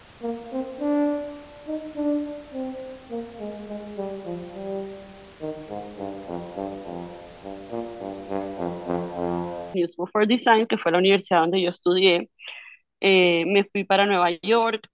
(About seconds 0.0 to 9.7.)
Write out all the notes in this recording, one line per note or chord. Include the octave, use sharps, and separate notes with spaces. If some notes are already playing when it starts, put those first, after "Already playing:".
A#3
C4
D4
D#4
D4
C4
A#3
G#3
G#3
G3
F3
G3
D#3
G#2
G2
F2
G2
F2
G2
A#2
G2
G2
F2
F2
F2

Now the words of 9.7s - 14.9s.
New School for Design, que fue la universidad donde yo estudié. Eh, me fui para Nueva York,